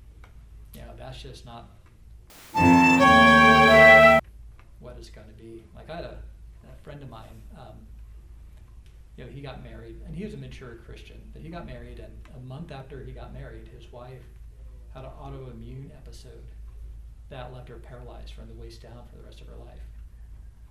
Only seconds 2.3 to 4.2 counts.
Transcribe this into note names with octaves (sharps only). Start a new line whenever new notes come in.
F2 D#3 F3 A5
D#2 A3 C#5 G5
E5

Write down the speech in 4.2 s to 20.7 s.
what it's gonna be. Like I had a, a friend of mine, um, you know, he got married, and he was a mature Christian, but he got married, and a month after he got married, his wife had an autoimmune episode that left her paralyzed from the waist down for the rest of her life.